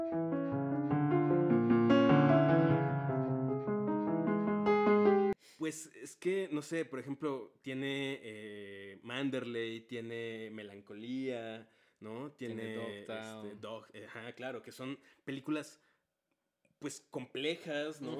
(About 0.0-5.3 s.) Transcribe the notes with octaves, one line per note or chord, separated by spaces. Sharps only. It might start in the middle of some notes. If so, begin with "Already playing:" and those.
Already playing: E4
E3
C#4
C#3
D4
D3
F4
F3
A#2
A#2
C#4
D3
E4
E3
C#3
C#3
C3
C3
G#4
G#3
D#4
E3
G#3
G#3
G#4
G#3
G4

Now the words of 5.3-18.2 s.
Pues es que, no sé, por ejemplo, tiene eh, Manderley, tiene Melancolía, ¿no? Tiene, este, Dog, ajá, claro, que son películas pues complejas, ¿no?